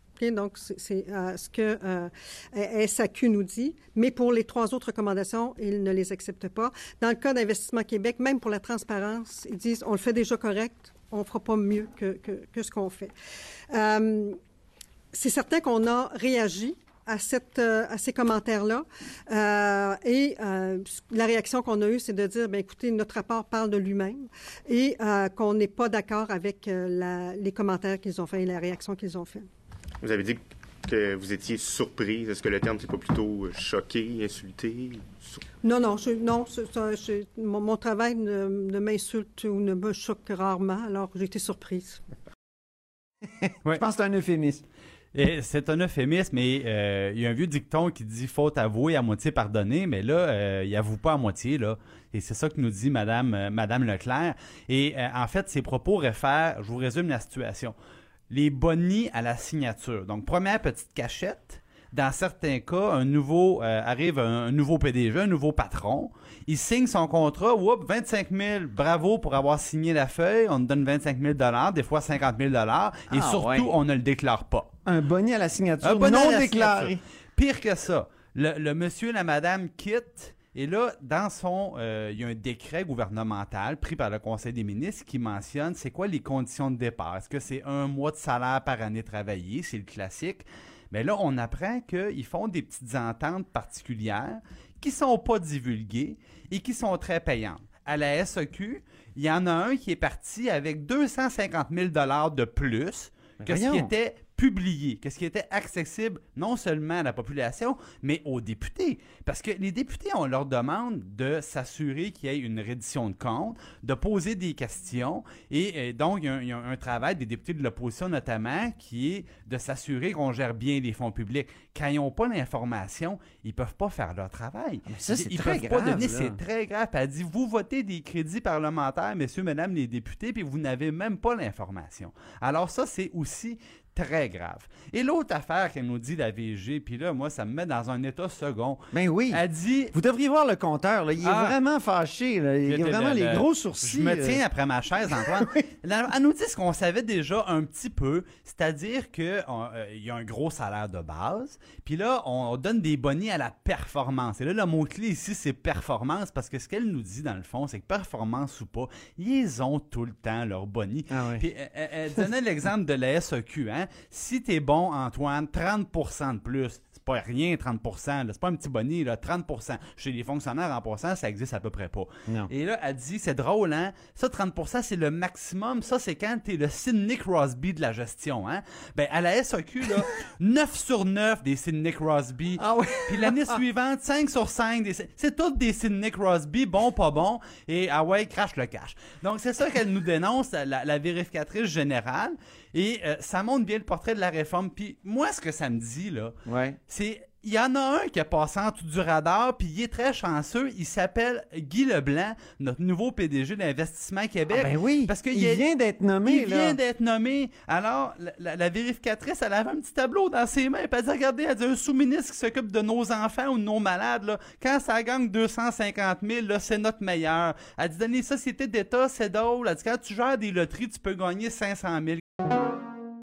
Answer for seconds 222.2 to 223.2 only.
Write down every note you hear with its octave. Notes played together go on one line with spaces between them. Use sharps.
F#3
D#3
B3
C#4
A#3